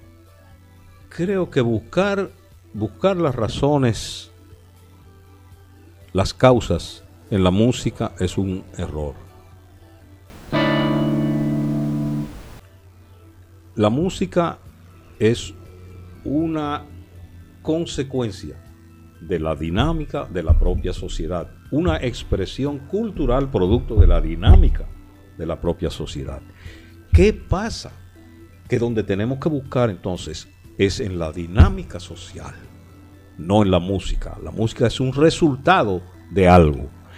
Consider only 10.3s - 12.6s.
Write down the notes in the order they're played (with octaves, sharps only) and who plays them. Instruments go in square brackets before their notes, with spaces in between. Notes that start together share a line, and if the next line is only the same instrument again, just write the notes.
[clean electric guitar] D2 D#4 E4 C#5 D5